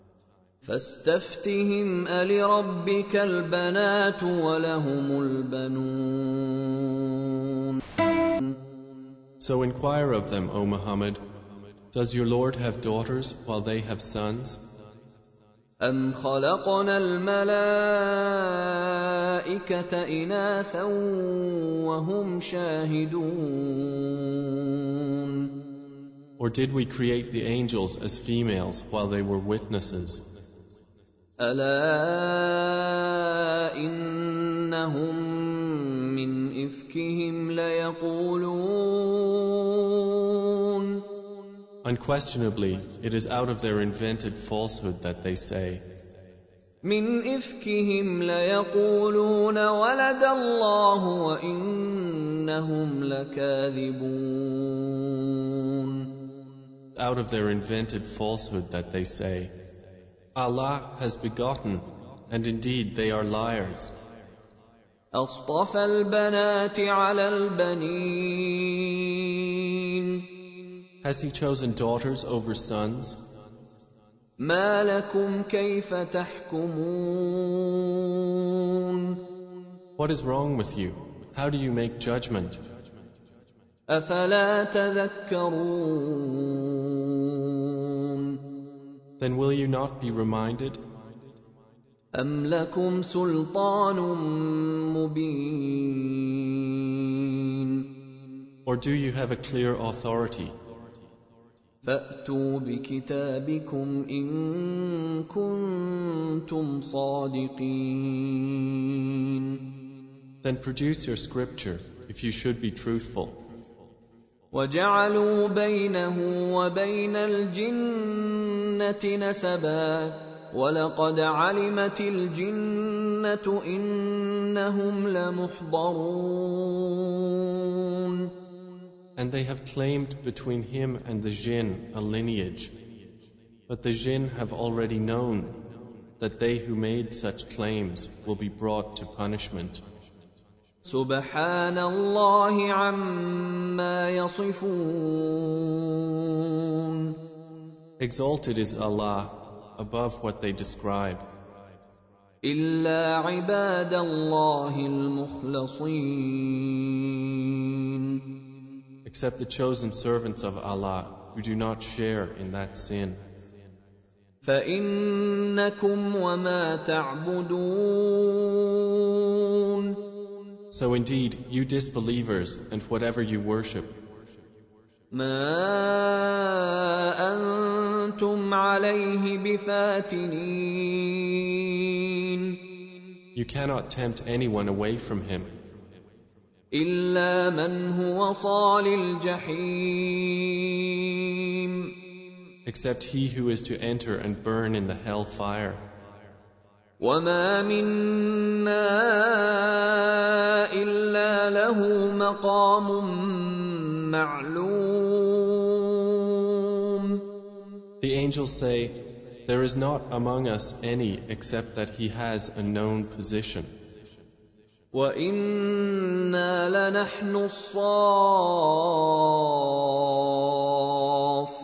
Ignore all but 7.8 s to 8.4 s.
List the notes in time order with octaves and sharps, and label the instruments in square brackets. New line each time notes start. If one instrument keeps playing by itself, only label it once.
[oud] E4